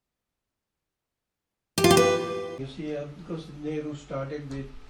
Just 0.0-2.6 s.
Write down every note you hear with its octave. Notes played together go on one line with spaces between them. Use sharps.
G4
F4
G4
B4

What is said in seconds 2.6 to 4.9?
you see, uh, because Nehru started with